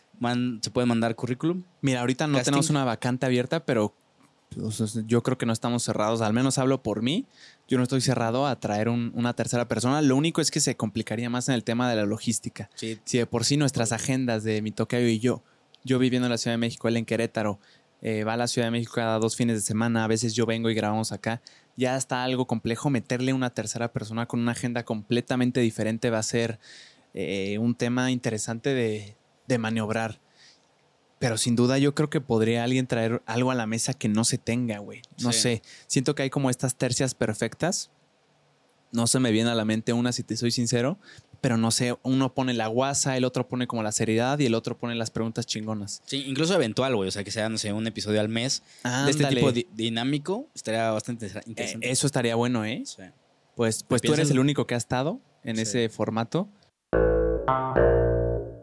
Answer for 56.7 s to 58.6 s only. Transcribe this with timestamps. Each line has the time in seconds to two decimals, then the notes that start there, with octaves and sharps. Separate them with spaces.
56.93 A1
57.48 C3
57.76 A#1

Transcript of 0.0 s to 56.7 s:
Man- se puede mandar currículum. Mira, ahorita no Casting. tenemos una vacante abierta, pero o sea, yo creo que no estamos cerrados. Al menos hablo por mí. Yo no estoy cerrado a traer un- una tercera persona. Lo único es que se complicaría más en el tema de la logística. Sí, Si de por sí nuestras agendas de mi tocayo y yo, yo viviendo en la Ciudad de México, él en Querétaro, eh, va a la Ciudad de México cada dos fines de semana, a veces yo vengo y grabamos acá, ya está algo complejo. Meterle una tercera persona con una agenda completamente diferente va a ser eh, un tema interesante de, de maniobrar. Pero sin duda yo creo que podría alguien traer algo a la mesa que no se tenga, güey. No Sí. sé, siento que hay como estas tercias perfectas. No se me viene a la mente una, si te soy sincero, pero no sé, uno pone la guasa, el otro pone como la seriedad y el otro pone las preguntas chingonas. Sí, incluso eventual, güey. O sea, que sea, no sé, un episodio al mes de este tipo di- dinámico. Estaría bastante inter- Eh, interesante. eso estaría bueno, ¿eh? Sí. Pues, pues tú eres el único que ha estado en Sí. ese formato.